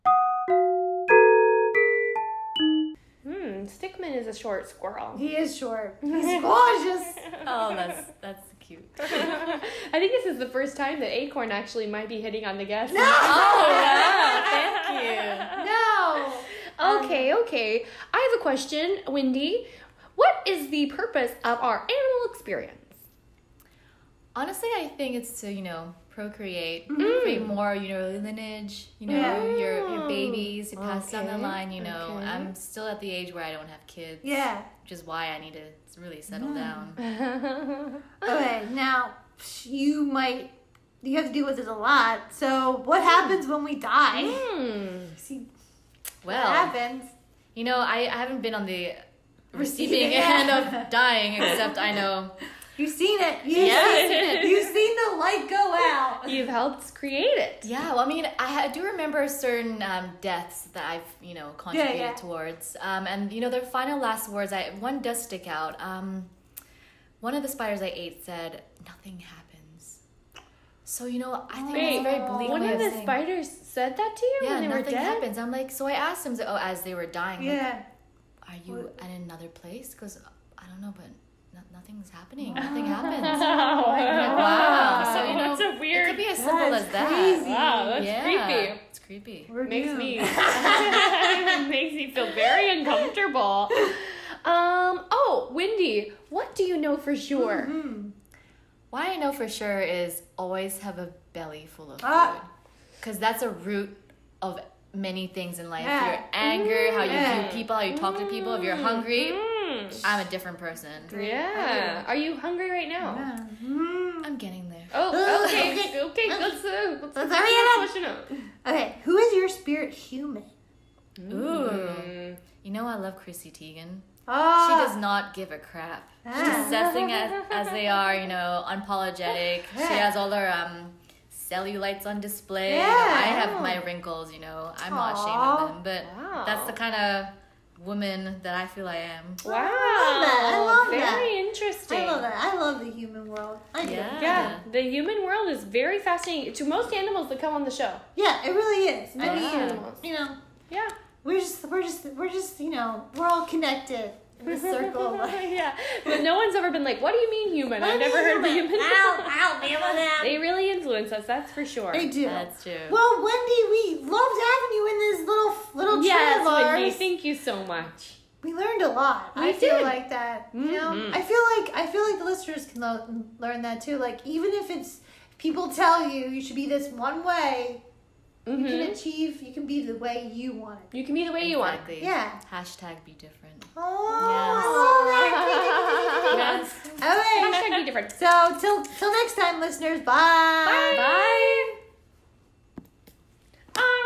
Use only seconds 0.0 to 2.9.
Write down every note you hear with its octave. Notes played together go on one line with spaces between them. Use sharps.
F#5 D#6
F#4 F5
F#4 A4 B4 A#5 G#6 D#7
G#4 A#4 B6 D7
A5
D#4 F#7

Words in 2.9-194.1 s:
Hmm. Stickman is a short squirrel. He is short. He's gorgeous. Oh, that's that's cute. I think this is the first time that Acorn actually might be hitting on the guest. No! Oh yeah, thank you. No. Okay, okay. I have a question, Wendy. What is the purpose of our animal experience? Honestly, I think it's to you know procreate, Mm. create more you know lineage. You know Yeah. your your babies, you pass down the line. You know, okay. I'm still at the age where I don't have kids. Yeah. which is why I need to really settle down. Okay, now you might you have to deal with this a lot. So what happens when we die? Hmm. See Well, what happens. you know, I, I haven't been on the Receiving receiving end. end of dying, except I know. You've seen it. You've Yeah. seen it. You've seen the light go out. You've helped create it. Yeah, well, I mean, I ha- do remember certain um, deaths that I've, you know, contributed yeah. towards. Um, and, you know, their final last words, I one does stick out. Um, one of the spiders I ate said, nothing happens. So, you know, I think Wait, it's very bleak one of of the saying- spiders said that to you Yeah, when they were nothing dead? happens. I'm like, so I asked him, oh, as they were dying, like, Yeah. Are you at another place? Because I don't know, but no- nothing's happening. Nothing happens. Wow. wow. So, you know, That's a weird. it could be as simple That's as that. crazy. Wow, that's yeah, creepy. It's creepy. We're makes doomed. me makes me feel very uncomfortable. Um. Oh, Wendy, what do you know for sure? Hmm. What I know for sure is always have a belly full of Ah. food. Because that's a root of many things in life. Yeah. Your anger, how you Yeah. view people, how you talk to people. If you're hungry, Mm. I'm a different person. Yeah. Are you hungry right now? Yeah. I'm getting there. Oh, okay, Okay. okay. Let's uh, let's Let's let's hurry up. question up. Okay, who is your spirit human? Ooh. Mm. You know, I love Chrissy Teigen. Oh, She does not give a crap. She's Ah. just assessing as, as they are, you know, unapologetic. She has all her um, cellulites on display. Yeah. You know, I have my wrinkles, you know. I'm not ashamed of them. But Wow. that's the kind of woman that I feel I am. Wow. I love that. I love very that. interesting. I love that. I love the human world. I do. Yeah. Yeah, the human world is very fascinating to most animals that come on the show. Yeah, it really is. I mean, animals. you know, Yeah. we're just, we're just, we're just, you know, we're all connected in this circle of yeah, but no one's ever been like, "What do you mean human?" I've never heard of a mean? human. Ow, ow, man, that. they really influence us. That's for sure. They do. That's true. Well, Wendy, we loved having you in this little little trip Yes, of ours. Wendy. Thank you so much. We learned a lot. We I feel like that. You know, Mhm. I feel like I feel like the listeners can lo- learn that too. Like even if it's people tell you you should be this one way, Mm-hmm. you can achieve. You can be the way you want it. You can be the way you want. exactly. Yeah. Hashtag be different. Oh, Yes. I love that. Yes. Okay. Hashtag be different. So till till next time, listeners. Bye. Bye. Bye. All